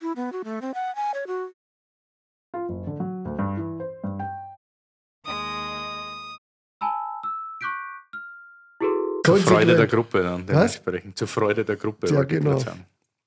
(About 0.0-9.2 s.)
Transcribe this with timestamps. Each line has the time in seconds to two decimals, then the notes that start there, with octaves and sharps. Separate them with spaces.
0.01 E4
0.16 B3
0.32 F#4
0.44 A3
0.61 C4
0.74 F#5
0.95 G#5
1.14 C#5
1.27 F#4
2.54 F4
2.69 F#1
2.87 D3
3.00 F#3
3.25 D2
3.39 G2
3.57 E3
3.80 C5
4.04 G2
4.19 G5
5.25 D#2 G#3 D#5 D#6
6.81 G#5 A5 B5 E6
7.23 E6
7.61 C#6 D6 F#6 G6 B6 D7
8.13 F6
8.81 E4 F#4 G#4 A4 B4 C6